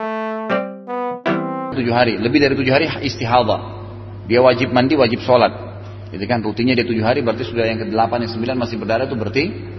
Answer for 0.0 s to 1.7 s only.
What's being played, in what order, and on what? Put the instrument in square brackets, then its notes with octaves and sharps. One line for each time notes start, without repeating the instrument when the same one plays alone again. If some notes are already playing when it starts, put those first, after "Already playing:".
Already playing: [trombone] A3
[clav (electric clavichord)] G3 C4 G4 D5
[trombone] B3
[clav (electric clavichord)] E3 G3 B3 E4 [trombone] C4